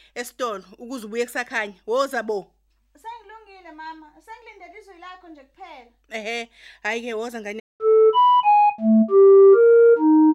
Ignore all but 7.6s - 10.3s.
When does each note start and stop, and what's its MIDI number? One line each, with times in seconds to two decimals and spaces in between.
7.82 8.08 69
8.14 8.40 83
8.44 8.69 80
8.81 9.02 57
9.10 9.53 67
9.54 9.93 70
9.99 10.32 63